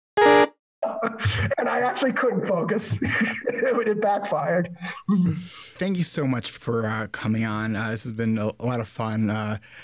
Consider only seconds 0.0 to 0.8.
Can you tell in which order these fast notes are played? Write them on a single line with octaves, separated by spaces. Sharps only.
G#4 A#4 D4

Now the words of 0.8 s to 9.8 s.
and I actually couldn't focus. it backfired. Thank you so much for uh, coming on. Uh, this has been a, a lot of fun. Uh,